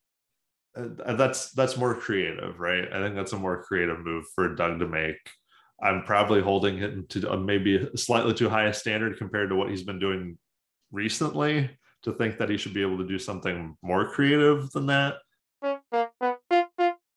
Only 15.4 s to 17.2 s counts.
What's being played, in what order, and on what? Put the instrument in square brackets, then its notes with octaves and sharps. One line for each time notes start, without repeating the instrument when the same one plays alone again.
[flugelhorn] C#4
A#3
B3
F4
F4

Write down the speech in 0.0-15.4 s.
uh, that's that's more creative, right? I think that's a more creative move for Doug to make. I'm probably holding it to uh, maybe slightly too high a standard compared to what he's been doing recently to think that he should be able to do something more creative than that.